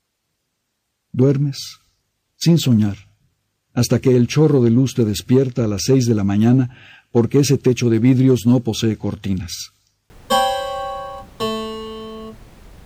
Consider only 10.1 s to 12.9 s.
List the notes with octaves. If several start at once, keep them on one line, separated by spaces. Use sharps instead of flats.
C5 C#5 G5 B5
A3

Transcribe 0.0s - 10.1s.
Duermes sin soñar, hasta que el chorro de luz te despierta a las seis de la mañana porque ese techo de vidrios no posee cortinas.